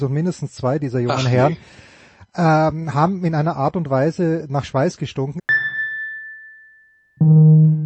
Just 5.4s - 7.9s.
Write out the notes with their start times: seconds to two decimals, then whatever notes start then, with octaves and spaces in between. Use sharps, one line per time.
5.49 A6
7.21 D#3